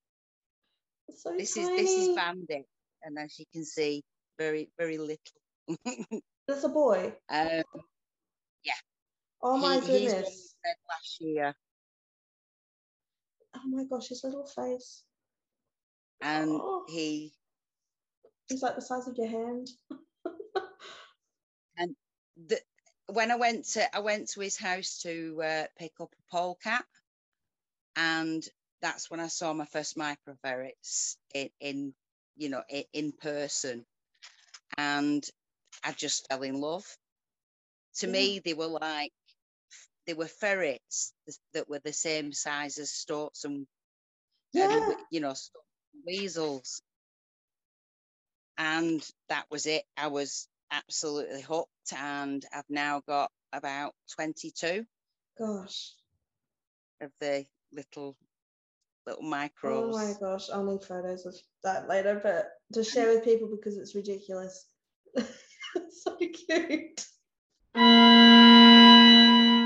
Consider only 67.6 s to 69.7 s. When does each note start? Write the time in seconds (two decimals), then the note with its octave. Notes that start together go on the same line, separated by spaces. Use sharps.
67.78 A#3 B5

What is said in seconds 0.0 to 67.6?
So This tiny. is this is Bandit, and as you can see, very very little. That's a boy. um, yeah. Oh my he, goodness. last year, Oh my gosh, his little face. and Oh. he He's like the size of your hand. And the, when I went to I went to his house to uh, pick up a polecat, and that's when I saw my first microferrets in, in you know in, in person, and I just fell in love. To me, they were like they were ferrets that were the same size as stoats and Yeah. and, you know weasels, and that was it. I was absolutely hooked, and I've now got about twenty two. Gosh. of the little little micros. Oh my gosh, I'll need photos of that later, but to share with people because it's ridiculous. it's so cute.